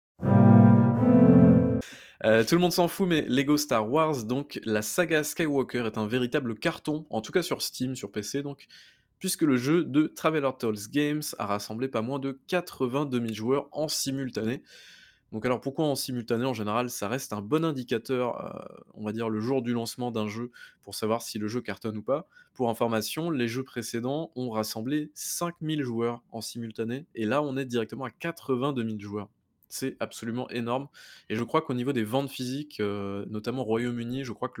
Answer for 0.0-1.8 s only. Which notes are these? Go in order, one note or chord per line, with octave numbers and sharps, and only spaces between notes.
A1 C3 G3 A#3
F1 A#2 A3 B3 C4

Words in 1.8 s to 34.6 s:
Heu, tout le monde s'en fout, mais Lego Star Wars, donc la saga Skywalker est un véritable carton, en tout cas sur Steam, sur PC donc, puisque le jeu de Traveller Tales Games a rassemblé pas moins de 82 000 joueurs en simultané. Donc alors pourquoi en simultané? En général, ça reste un bon indicateur, heu, on va dire le jour du lancement d'un jeu pour savoir si le jeu cartonne ou pas. Pour information, les jeux précédents ont rassemblé 5 000 joueurs en simultané et là, on est directement à 82 000 joueurs. C'est absolument énorme. Et je crois qu'au niveau des ventes physiques, heu, notamment au Royaume-Uni, je crois que